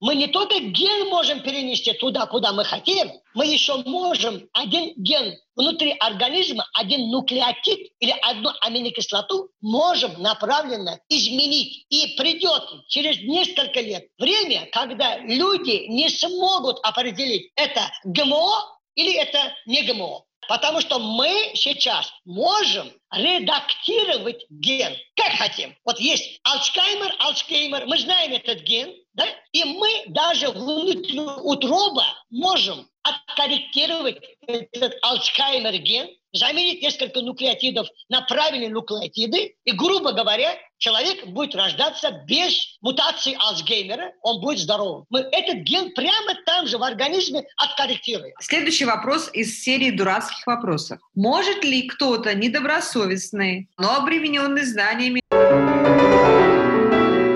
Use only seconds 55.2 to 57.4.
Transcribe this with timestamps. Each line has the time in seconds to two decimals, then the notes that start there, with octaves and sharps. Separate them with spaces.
55.32 G3 A4 C#5
55.50 C#3
55.67 D4
55.84 C#3 B4 D5
55.98 G3 B4 D5
56.12 G4 B4
56.21 C#3 F#4 A4
56.38 F#3 E4 G4
56.56 B2
56.74 A3
56.91 B2 E4 G4
57.09 F#3